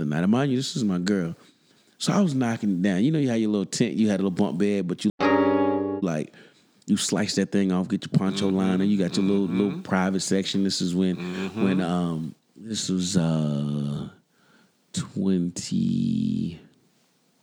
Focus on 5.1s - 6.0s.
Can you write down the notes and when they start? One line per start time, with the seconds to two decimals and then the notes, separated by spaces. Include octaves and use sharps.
5.20 G2 C#4 G#4 A#4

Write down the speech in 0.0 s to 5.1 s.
Now, mind you, this is my girl. So I was knocking it down. You know, you had your little tent, you had a little bunk bed, but you